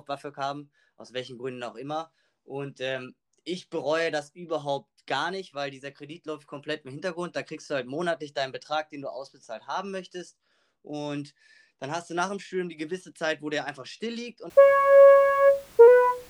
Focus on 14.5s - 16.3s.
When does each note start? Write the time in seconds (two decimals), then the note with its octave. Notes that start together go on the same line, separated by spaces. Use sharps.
14.57 C#5
15.79 A#4
15.87 B4